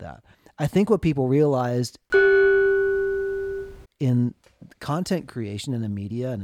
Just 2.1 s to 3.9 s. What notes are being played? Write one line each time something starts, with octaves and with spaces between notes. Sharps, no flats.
G4 F#6